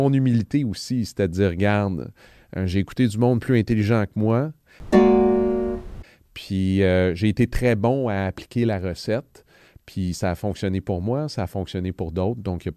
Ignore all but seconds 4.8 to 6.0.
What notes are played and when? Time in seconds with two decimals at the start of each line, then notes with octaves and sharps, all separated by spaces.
4.92 G#3 A#3 F#4 D5